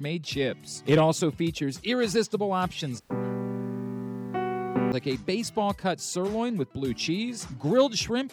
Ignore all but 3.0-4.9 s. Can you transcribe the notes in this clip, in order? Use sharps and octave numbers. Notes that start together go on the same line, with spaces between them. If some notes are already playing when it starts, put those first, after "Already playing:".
B2 G3 B3
F#4
B2 G3 B3